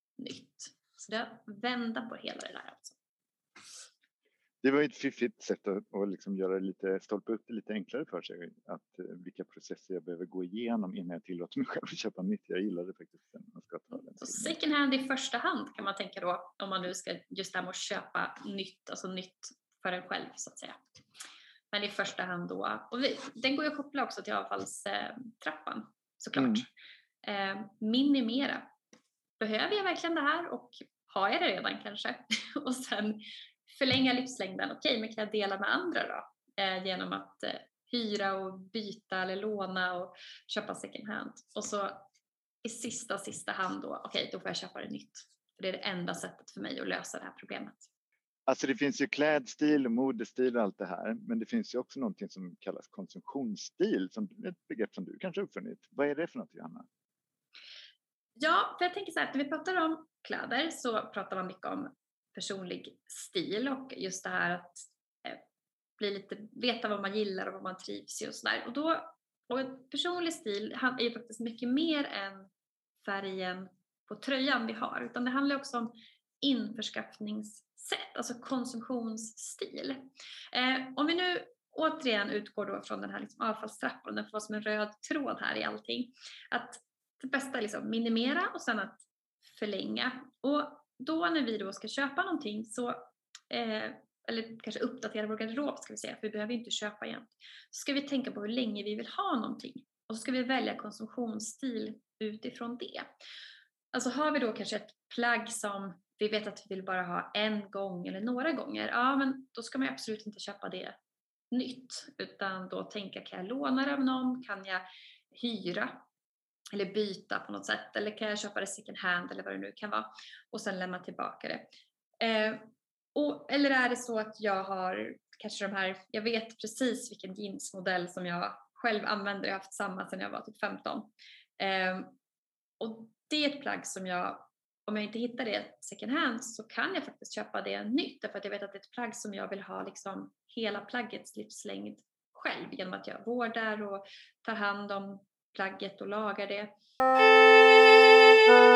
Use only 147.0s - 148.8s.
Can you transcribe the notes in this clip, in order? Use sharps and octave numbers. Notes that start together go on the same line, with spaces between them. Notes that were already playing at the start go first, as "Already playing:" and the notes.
Already playing: C4
A4
B3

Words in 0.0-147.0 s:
nytt. Så det att vända på hela det där alltså. Det var ett fiffigt sätt att, att liksom göra lite, stolpa upp det lite enklare för sig. Att, eh, vilka processer jag behöver gå igenom innan jag tillåter mig själv att köpa nytt. Jag gillar det faktiskt. Så second hand i första hand kan man tänka då om man nu ska just det här med att köpa nytt, alltså nytt för en själv så att säga. Men i första hand då, och vi, den går ju att koppla också till avfallstrappan såklart. Mm. Eh, minimera behöver jag verkligen det här och har jag det redan kanske? och sen förlänga livslängden, okej okay, men kan jag dela med andra då? Eh, genom att eh, hyra och byta eller låna och köpa second hand. Och så i sista, sista hand då, okej okay, då får jag köpa det nytt. För det är det enda sättet för mig att lösa det här problemet. Alltså det finns ju klädstil och modestil och allt det här, men det finns ju också någonting som kallas konsumtionsstil, som ett begrepp som du kanske uppfunnit. Vad är det för något, Johanna? Ja, för jag tänker så här, när vi pratar om kläder så pratar man mycket om personlig stil och just det här att eh, bli lite, veta vad man gillar och vad man trivs i och sådär. Och, då, och personlig stil är ju faktiskt mycket mer än färgen på tröjan vi har, utan det handlar också om införskaffningssätt, alltså konsumtionsstil. Eh, om vi nu återigen utgår då från den här liksom avfallstrappan, den får vara som en röd tråd här i allting, att det bästa är liksom minimera och sen att förlänga. Och då när vi då ska köpa någonting så, eh, eller kanske uppdatera vår garderob ska vi säga, för vi behöver inte köpa igen. Så ska vi tänka på hur länge vi vill ha någonting och så ska vi välja konsumtionsstil utifrån det. Alltså har vi då kanske ett plagg som vi vet att vi vill bara ha en gång eller några gånger, ja men då ska man absolut inte köpa det nytt utan då tänka kan jag låna det av någon, kan jag hyra eller byta på något sätt eller kan jag köpa det second hand eller vad det nu kan vara och sen lämna tillbaka det. Eh, och, eller är det så att jag har kanske de här, jag vet precis vilken jeansmodell som jag själv använder, jag har haft samma sedan jag var typ 15. Eh, och det är ett plagg som jag, om jag inte hittar det second hand så kan jag faktiskt köpa det nytt därför att jag vet att det är ett plagg som jag vill ha liksom hela plaggets livslängd själv genom att jag vårdar och tar hand om plagget och lagar det.